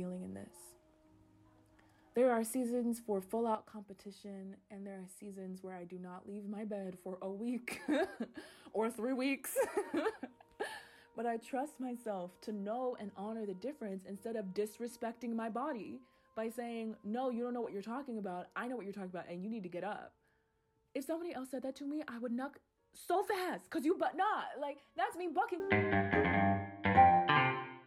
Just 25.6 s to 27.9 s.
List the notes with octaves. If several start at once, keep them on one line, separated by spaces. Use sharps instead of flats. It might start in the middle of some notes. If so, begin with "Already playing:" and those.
Already playing: D4 G4
G#2
G2
F2 D#4 G#4 D5
F2
G2
G2
F2 F4 C5 G5
D3
C3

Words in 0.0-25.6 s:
healing in this. There are seasons for full out competition, and there are seasons where I do not leave my bed for a week or three weeks. but I trust myself to know and honor the difference instead of disrespecting my body by saying, No, you don't know what you're talking about. I know what you're talking about, and you need to get up. If somebody else said that to me, I would knock so fast because you but not. Like, that's me bucking